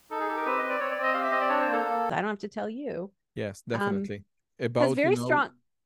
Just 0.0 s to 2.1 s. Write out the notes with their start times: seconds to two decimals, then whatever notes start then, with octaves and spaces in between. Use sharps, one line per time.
0.10 D#4 A4
0.20 G#4
0.28 G4 A4
0.37 A#4
0.46 C4 B4
0.58 C4 D#5
0.69 D5
0.80 C4 C#5
0.91 D5
0.97 C4
1.03 D#5
1.14 G4 F5
1.23 E5
1.31 C4 D#5
1.41 D5
1.49 D4 C#5
1.61 A#3 C5
1.73 A4
1.84 A#3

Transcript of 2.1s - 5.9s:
I don't have to tell you. Yes, definitely. Um, about very you know, strong